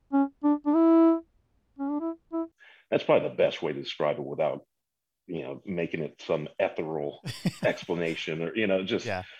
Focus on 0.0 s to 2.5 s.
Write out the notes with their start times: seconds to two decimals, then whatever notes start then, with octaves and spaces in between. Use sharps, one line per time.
0.13 C#4
0.44 D4
0.66 D4
0.75 E4
1.79 C#4
1.91 D4
2.01 E4
2.33 E4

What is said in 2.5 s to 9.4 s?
that's probably the best way to describe it without you know making it some ethereal explanation or you know just Yeah,